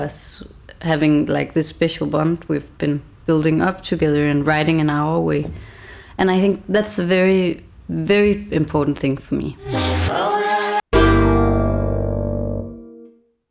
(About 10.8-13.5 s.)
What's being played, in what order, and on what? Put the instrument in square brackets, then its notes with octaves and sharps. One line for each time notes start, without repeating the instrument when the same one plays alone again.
[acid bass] G1 [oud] A#3 E4 G4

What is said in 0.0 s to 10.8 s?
us having like this special bond we've been building up together and writing in our way. And I think that's a very, very important thing for me.